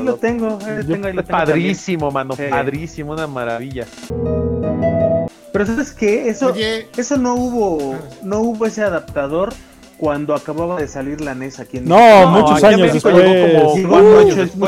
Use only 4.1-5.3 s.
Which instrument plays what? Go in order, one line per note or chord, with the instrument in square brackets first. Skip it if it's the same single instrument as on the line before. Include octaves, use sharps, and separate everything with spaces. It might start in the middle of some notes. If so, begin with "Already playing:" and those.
Already playing: [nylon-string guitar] E2 B2 A#3
D#5
G#2 E3 B3 D#5
E5
D#5